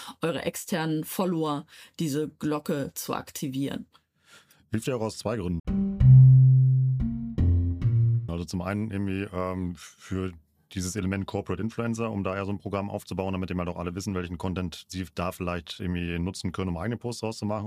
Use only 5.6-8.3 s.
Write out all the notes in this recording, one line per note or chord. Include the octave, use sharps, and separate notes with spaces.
G3
C3
A#3
F2
A#2